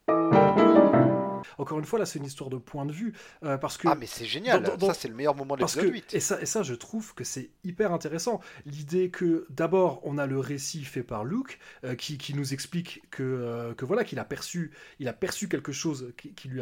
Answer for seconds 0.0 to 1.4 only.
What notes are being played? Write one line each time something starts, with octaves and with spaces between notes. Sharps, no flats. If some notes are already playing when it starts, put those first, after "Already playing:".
E3 A4 D#5 D6
F#1 D3 G3 A4 A#4 G5
G3 G#3 A#3 D4 E4 A4
E3 G3 G#3 C#4 D#4 D5
A2 C3 D#3 D4 F4 E5
G3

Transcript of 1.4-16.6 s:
encore une fois, là, c'est une histoire de point de vue. Euh, parce que, ah, mais c'est génial. ça, c'est le meilleur moment de l'épisode 8. Et ça, et ça, je trouve que c'est hyper intéressant. L'idée que, d'abord, on a le récit fait par Luke, euh, qui, qui, nous explique que, euh, que voilà, qu'il a perçu, il a perçu quelque chose qui, qui lui